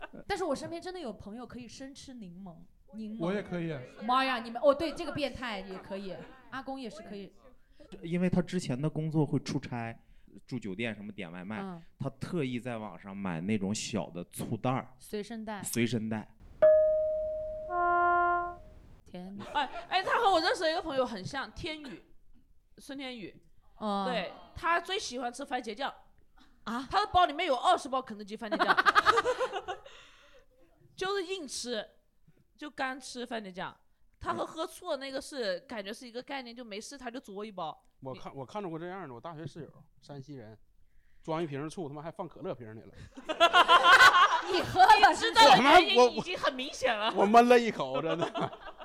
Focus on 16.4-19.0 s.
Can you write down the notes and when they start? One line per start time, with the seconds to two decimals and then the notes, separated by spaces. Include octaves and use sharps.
16.62 D#5
17.71 F4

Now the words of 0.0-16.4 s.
但是我身边真的有朋友可以生吃柠檬，柠檬。我也可以。妈呀，你们哦，对，这个变态也可以，阿公也是可以。因为他之前的工作会出差，住酒店什么点外卖，嗯他特意在网上买那种小的醋袋儿、随身带。随身带。